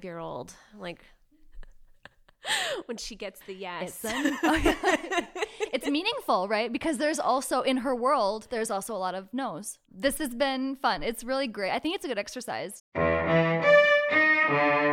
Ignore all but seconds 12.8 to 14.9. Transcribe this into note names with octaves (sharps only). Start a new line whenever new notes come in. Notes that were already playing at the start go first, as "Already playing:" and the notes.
E2
E3
D5
D#4
D3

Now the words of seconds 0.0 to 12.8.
year old. Like when she gets the yes. It's, it's meaningful, right? Because there's also in her world, there's also a lot of no's. This has been fun. It's really great. I think it's a good exercise